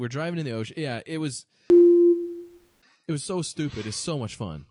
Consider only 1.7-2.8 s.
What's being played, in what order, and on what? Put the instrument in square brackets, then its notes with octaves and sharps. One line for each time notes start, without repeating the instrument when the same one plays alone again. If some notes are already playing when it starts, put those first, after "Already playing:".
Already playing: [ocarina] F4